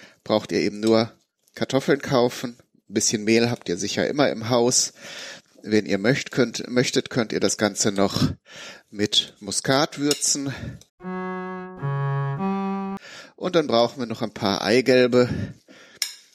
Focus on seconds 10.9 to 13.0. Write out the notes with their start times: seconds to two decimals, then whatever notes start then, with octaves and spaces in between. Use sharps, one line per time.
11.03 F#3
11.78 C#3
12.39 G3